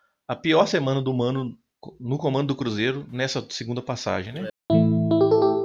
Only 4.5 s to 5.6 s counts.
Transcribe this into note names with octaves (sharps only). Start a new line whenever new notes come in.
A2 E3 A3 E4
E4
G4
A4
G4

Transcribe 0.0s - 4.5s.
a, pior semana do Mano no comando do Cruzeiro nessa segunda passagem, né?